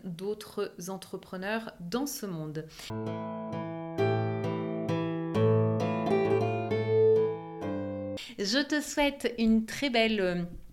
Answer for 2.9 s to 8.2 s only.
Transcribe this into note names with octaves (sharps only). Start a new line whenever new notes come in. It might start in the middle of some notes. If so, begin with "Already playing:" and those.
Already playing: A2 E4
E3
E3
A2 G4
E3
E3
A2
E3 F4
F4
G4
A2
G4
F4
A2 A4
E3
G2 C5